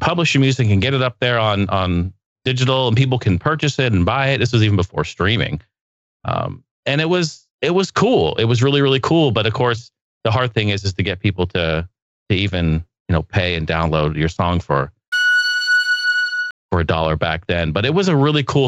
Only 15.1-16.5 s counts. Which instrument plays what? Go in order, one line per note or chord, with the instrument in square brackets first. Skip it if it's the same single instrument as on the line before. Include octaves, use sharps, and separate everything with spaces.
[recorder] F#6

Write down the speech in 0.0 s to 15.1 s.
publish your music and get it up there on on digital, and people can purchase it and buy it. This was even before streaming, um, and it was it was cool. It was really really cool. But of course, the hard thing is is to get people to to even you know pay and download your song for